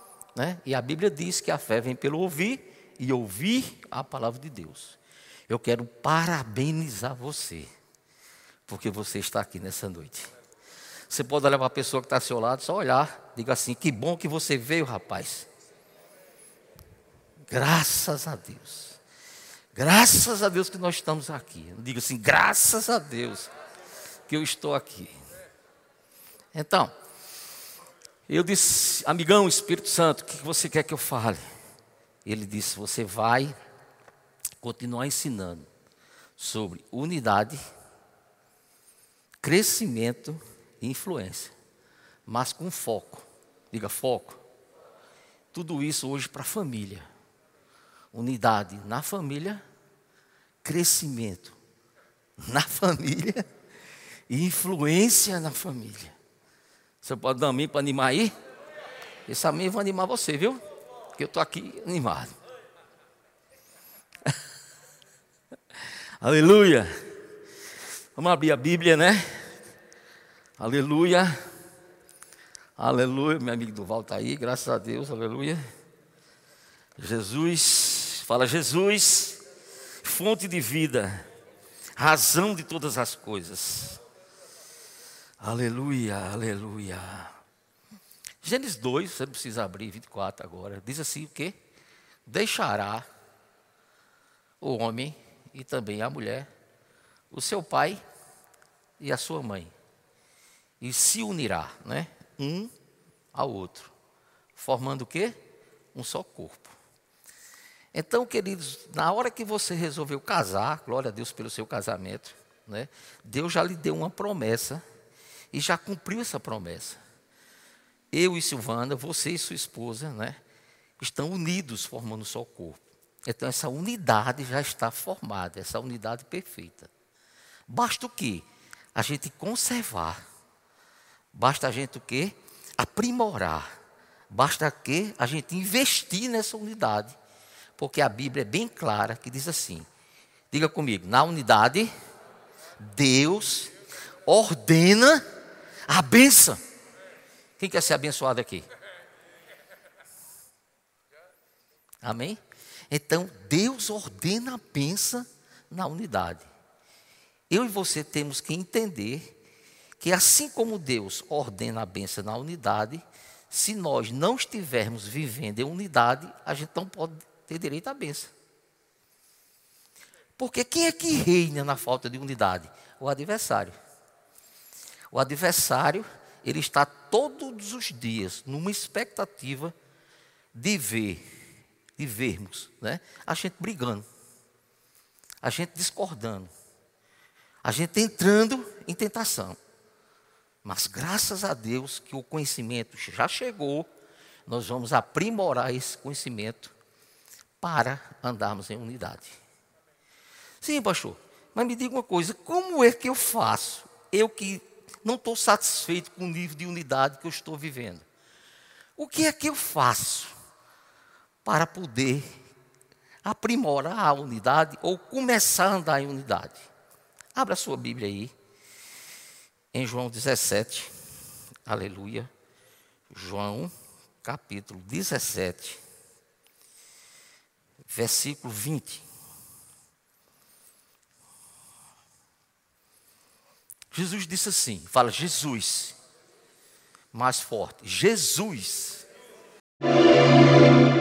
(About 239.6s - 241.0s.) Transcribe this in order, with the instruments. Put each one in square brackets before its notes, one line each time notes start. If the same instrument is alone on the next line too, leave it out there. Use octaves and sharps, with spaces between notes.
[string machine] C#3 B3 E4 F4 D5 F5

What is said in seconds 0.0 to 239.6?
né? e a Bíblia diz que a fé vem pelo ouvir e ouvir a palavra de Deus. Eu quero parabenizar você, porque você está aqui nessa noite. Você pode olhar para a pessoa que está ao seu lado, só olhar, diga assim: que bom que você veio, rapaz. Graças a Deus. Graças a Deus que nós estamos aqui. Diga assim: graças a Deus que eu estou aqui. Então, eu disse, amigão Espírito Santo, o que você quer que eu fale? Ele disse: você vai continuar ensinando sobre unidade, crescimento e influência, mas com foco. Diga foco. Tudo isso hoje para a família. Unidade na família, crescimento na família e influência na família. Você pode dar um mim para animar aí? Esse amém vai animar você, viu? Porque eu estou aqui animado. Aleluia. Vamos abrir a Bíblia, né? Aleluia. Aleluia. Meu amigo Duval está aí, graças a Deus. Aleluia. Jesus, fala Jesus, fonte de vida, razão de todas as coisas. Aleluia, aleluia. Gênesis 2, você não precisa abrir, 24 agora. Diz assim o quê? Deixará o homem e também a mulher, o seu pai e a sua mãe. E se unirá, né? Um ao outro. Formando o quê? Um só corpo. Então, queridos, na hora que você resolveu casar, glória a Deus pelo seu casamento, né? Deus já lhe deu uma promessa e já cumpriu essa promessa. Eu e Silvana, você e sua esposa, né? Estão unidos formando só corpo. Então essa unidade já está formada, essa unidade perfeita. Basta o quê? A gente conservar. Basta a gente o quê? Aprimorar. Basta que a gente investir nessa unidade. Porque a Bíblia é bem clara que diz assim: diga comigo, na unidade, Deus ordena a benção. Quem quer ser abençoado aqui? Amém? Então, Deus ordena a bênção na unidade. Eu e você temos que entender que, assim como Deus ordena a bênção na unidade, se nós não estivermos vivendo em unidade, a gente não pode ter direito à bênção. Porque quem é que reina na falta de unidade? O adversário. O adversário, ele está todos os dias numa expectativa de ver de vermos né? a gente brigando, a gente discordando, a gente entrando em tentação. Mas graças a Deus que o conhecimento já chegou, nós vamos aprimorar esse conhecimento para andarmos em unidade. Sim, pastor, mas me diga uma coisa: como é que eu faço? Eu que não estou satisfeito com o nível de unidade que eu estou vivendo. O que é que eu faço? para poder aprimorar a unidade ou começar a andar em unidade. Abra a sua Bíblia aí, em João 17, aleluia. João, capítulo 17, versículo 20. Jesus disse assim: fala Jesus, mais forte, Jesus